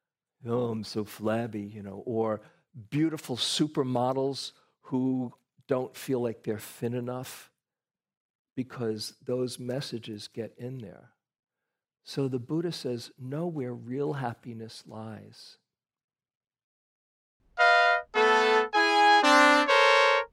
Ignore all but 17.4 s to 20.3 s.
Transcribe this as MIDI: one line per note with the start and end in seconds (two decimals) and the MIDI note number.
17.59 17.98 71
17.59 17.98 75
17.59 17.98 77
18.15 18.62 57
18.15 18.62 59
18.15 18.62 69
18.74 19.18 64
18.74 19.18 68
18.74 19.18 80
19.22 19.61 60
19.22 19.61 62
19.67 20.19 69
19.67 20.19 70
19.67 20.19 72
19.67 20.19 73